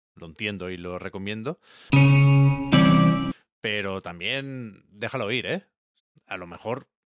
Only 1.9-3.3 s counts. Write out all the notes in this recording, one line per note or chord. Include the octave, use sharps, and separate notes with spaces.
C#3 C#4
C2 E3 C4 C#4 D5